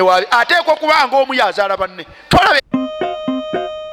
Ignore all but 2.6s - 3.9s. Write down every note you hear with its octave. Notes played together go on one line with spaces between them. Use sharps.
C4 D#5
F#4 C5 F5
C4
F#4 C5 F5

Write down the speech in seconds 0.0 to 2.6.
waabyo ateekwa okubanga omu yazaala banne tolaba